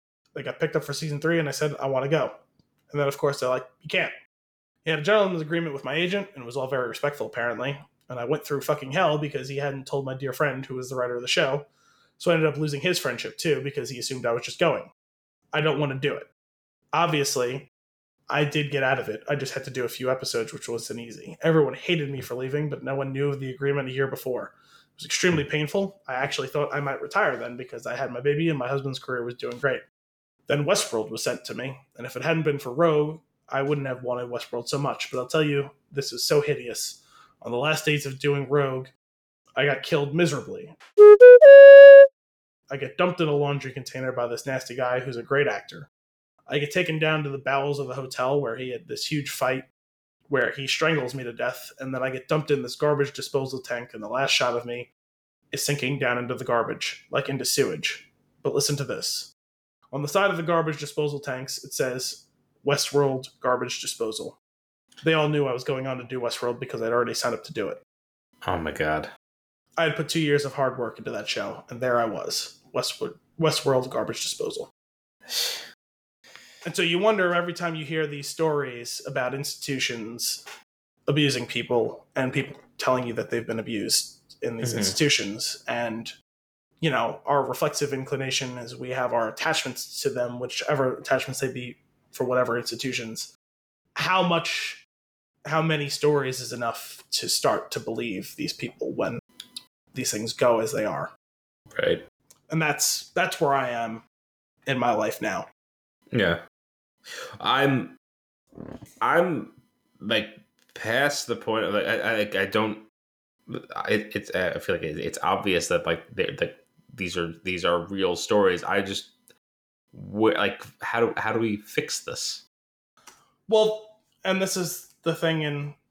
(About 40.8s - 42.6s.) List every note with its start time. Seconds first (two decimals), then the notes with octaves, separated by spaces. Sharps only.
40.98 G#4
41.20 B4
41.41 D#5
41.45 C#5